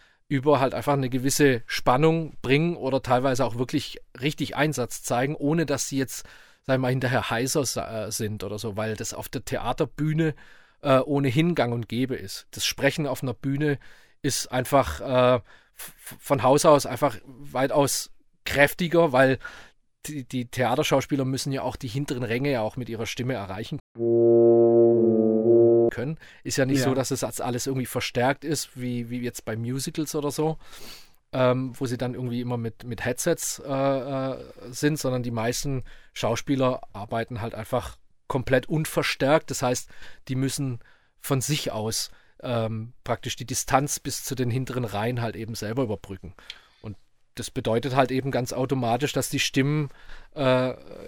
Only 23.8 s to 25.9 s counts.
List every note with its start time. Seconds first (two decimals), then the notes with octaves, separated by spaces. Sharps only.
23.98 A#2
24.95 A2
25.43 A#2